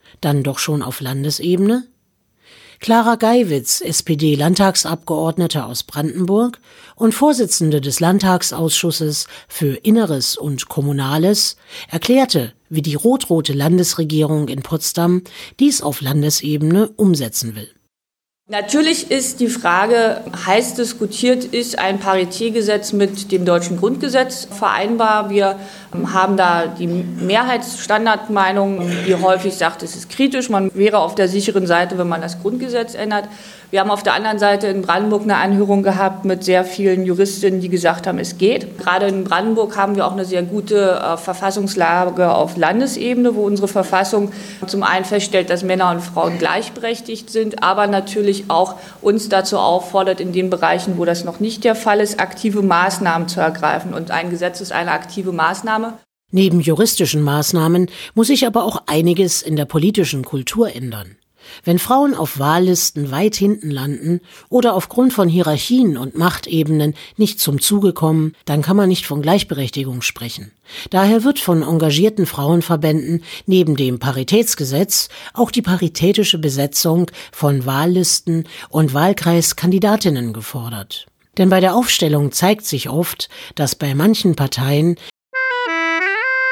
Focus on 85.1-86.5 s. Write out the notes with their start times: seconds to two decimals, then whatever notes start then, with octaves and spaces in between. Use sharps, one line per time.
85.34 C5
85.51 B4
85.67 E4
86.00 F#4
86.07 G4
86.15 A4
86.23 C5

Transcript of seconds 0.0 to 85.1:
dann doch schon auf Landesebene? Clara Geiwitz, SPD-Landtagsabgeordnete aus Brandenburg und Vorsitzende des Landtagsausschusses für Inneres und Kommunales, erklärte, wie die rot-rote Landesregierung in Potsdam dies auf Landesebene umsetzen will. Natürlich ist die Frage heiß diskutiert, ist ein Paritätgesetz mit dem deutschen Grundgesetz vereinbar. Wir haben da die Mehrheitsstandardmeinung, die häufig sagt, es ist kritisch. Man wäre auf der sicheren Seite, wenn man das Grundgesetz ändert. Wir haben auf der anderen Seite in Brandenburg eine Anhörung gehabt mit sehr vielen Juristinnen, die gesagt haben, es geht. Gerade in Brandenburg haben wir auch eine sehr gute äh, Verfassungslage auf Landesebene, wo unsere Verfassung zum einen feststellt, dass Männer und Frauen gleichberechtigt sind, aber natürlich auch uns dazu auffordert, in den Bereichen, wo das noch nicht der Fall ist, aktive Maßnahmen zu ergreifen. Und ein Gesetz ist eine aktive Maßnahme. Neben juristischen Maßnahmen muss sich aber auch einiges in der politischen Kultur ändern. Wenn Frauen auf Wahllisten weit hinten landen oder aufgrund von Hierarchien und Machtebenen nicht zum Zuge kommen, dann kann man nicht von Gleichberechtigung sprechen. Daher wird von engagierten Frauenverbänden neben dem Paritätsgesetz auch die paritätische Besetzung von Wahllisten und Wahlkreiskandidatinnen gefordert. Denn bei der Aufstellung zeigt sich oft, dass bei manchen Parteien